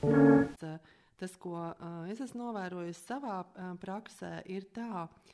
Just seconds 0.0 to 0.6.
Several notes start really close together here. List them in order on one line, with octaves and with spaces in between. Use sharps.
D3 A#3 C#4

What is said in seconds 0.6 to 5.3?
Uh, tas, ko uh, es esmu novērojis savā uh, praksē, ir tā,